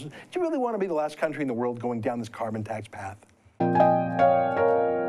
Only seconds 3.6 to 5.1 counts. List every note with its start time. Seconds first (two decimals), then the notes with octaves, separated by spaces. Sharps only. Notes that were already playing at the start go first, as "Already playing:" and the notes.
Already playing: A#2 F3 C4 D#5 G5
3.75 G#5
3.80 D#5 G5
4.19 C#5 F5
4.56 A#4 C#5